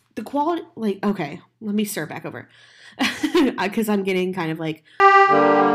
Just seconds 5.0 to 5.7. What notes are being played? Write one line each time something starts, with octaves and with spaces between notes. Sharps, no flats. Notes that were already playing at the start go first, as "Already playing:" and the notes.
Already playing: G4
D3 G3 A#3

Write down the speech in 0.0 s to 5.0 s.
the quality like okay, let me start back over. Uh, Cuz I'm getting kind of like